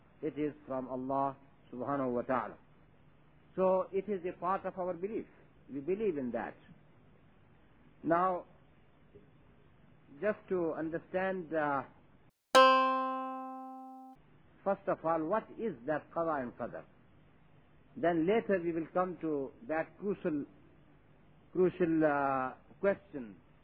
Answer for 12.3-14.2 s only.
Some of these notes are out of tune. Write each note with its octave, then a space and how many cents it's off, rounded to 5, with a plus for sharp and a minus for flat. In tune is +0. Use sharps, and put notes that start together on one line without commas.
C4 +0